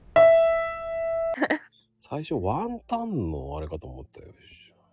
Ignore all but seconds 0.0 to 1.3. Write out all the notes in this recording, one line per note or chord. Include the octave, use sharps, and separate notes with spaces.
E5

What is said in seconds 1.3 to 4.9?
最初ワンタンのあれかと思ったよ。